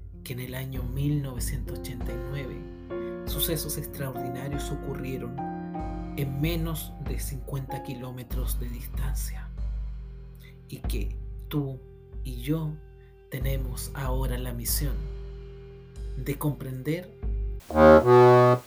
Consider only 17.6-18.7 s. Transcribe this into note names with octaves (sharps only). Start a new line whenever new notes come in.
D#2
B2